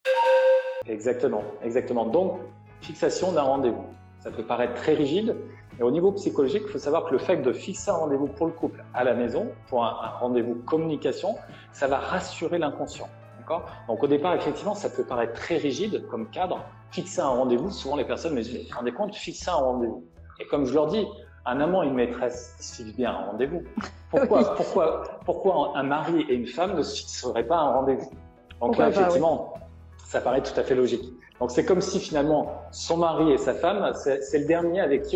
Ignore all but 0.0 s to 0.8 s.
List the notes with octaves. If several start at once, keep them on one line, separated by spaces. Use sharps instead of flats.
C5
A#5
C5